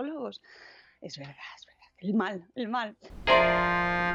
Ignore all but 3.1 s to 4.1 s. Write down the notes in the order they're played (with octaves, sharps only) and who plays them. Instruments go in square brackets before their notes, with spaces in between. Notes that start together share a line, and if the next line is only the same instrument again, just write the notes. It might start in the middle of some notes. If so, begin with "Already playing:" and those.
[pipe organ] F3 [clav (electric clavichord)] G#4 A#4 D5 [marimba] C5 E5 [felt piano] A#5 C6